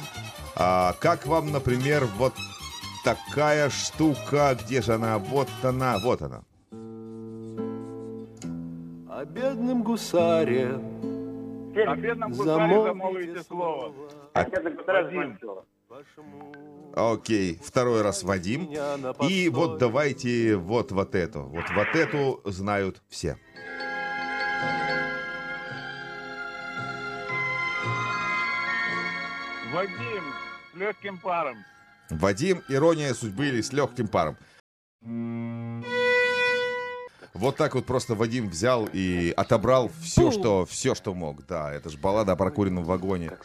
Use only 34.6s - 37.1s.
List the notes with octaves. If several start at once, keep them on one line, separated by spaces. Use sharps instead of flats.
A#2
B4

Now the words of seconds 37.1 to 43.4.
Вот так вот просто Вадим взял и отобрал все, Бу. что, все, что мог. Да, это же баллада о прокуренном вагоне.